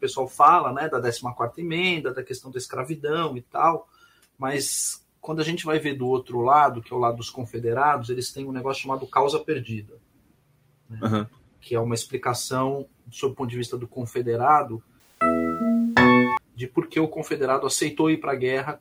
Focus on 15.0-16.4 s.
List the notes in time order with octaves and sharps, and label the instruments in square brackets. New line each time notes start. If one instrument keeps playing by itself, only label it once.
[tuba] E2 [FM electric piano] E5
[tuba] A#3
[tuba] B2 [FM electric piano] A5 C#6 [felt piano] A6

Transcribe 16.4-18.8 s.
de por que o confederado aceitou ir para a guerra